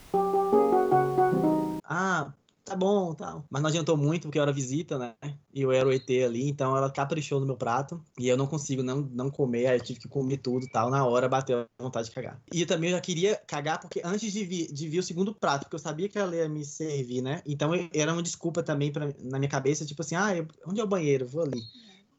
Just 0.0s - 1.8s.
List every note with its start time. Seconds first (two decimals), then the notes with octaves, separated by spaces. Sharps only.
0.14 F#3 G4
0.33 G4
0.52 A#3 C#4 G#4
0.72 F#4
0.92 C#3 F#4
1.18 F#4
1.31 E3 G3 C4
1.44 D#4